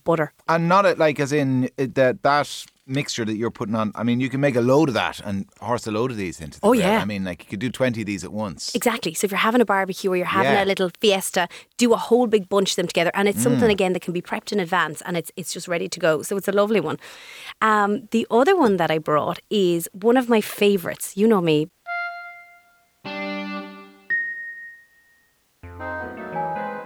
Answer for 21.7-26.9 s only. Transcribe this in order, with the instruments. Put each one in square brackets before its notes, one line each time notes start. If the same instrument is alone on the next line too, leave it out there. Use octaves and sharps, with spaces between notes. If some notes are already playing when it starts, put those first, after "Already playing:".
[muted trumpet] F5
[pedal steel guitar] G3 [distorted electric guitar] D4
[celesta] A#6
[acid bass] F2
[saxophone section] C4 [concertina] D#4
[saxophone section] F#2 A2 B3
[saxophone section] F#3 A#3 [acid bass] A3 [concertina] D#4
[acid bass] E3 [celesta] C#5 G#5
[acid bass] G#3 [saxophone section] C4 B4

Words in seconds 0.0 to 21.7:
butter And not it like as in that that mixture that you're putting on. I mean, you can make a load of that and horse a load of these into. The Oh, bread. yeah. I mean, like you could do twenty of these at once. exactly so if you're having a barbecue or you're having Yeah. a little fiesta do a whole big bunch of them together and it's something Mm. again that can be prepped in advance and it's it's just ready to go so it's a lovely one um, the other one that i brought is one of my favorites you know me